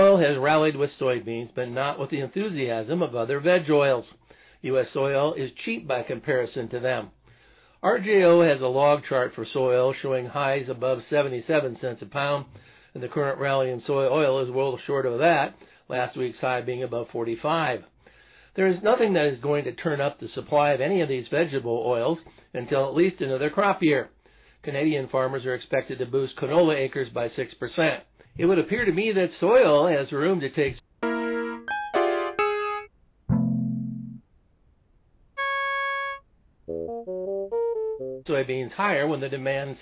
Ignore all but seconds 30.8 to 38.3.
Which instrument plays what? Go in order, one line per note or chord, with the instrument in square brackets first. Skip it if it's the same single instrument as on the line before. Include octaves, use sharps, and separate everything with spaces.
[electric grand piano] A#3 E4 A#4
G#5 G6
F4 G4 G#4 D5 E5 F#5
G#4 E6 C#7 E7
[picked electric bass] C3 F3 A3 B3
[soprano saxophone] C#5
[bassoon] E2
A#3
F#3
G3
A#4
A4
C3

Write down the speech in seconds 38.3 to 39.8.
soybeans higher when the demand